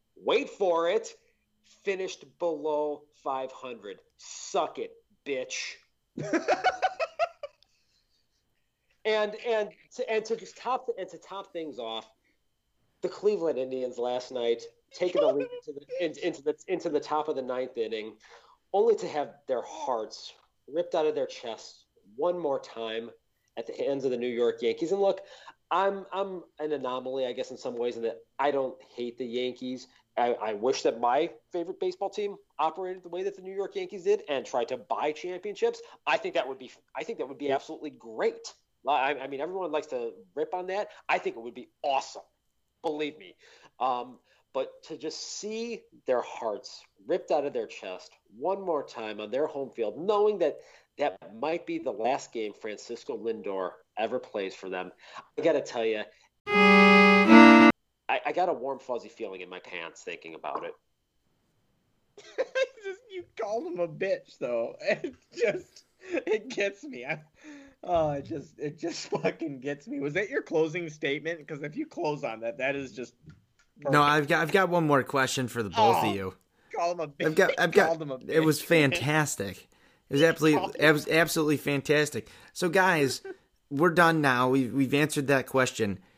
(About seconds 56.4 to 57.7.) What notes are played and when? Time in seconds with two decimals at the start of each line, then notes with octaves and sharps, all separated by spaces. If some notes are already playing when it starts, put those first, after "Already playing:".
56.50 G3 G#4
57.27 A#3 D4 E4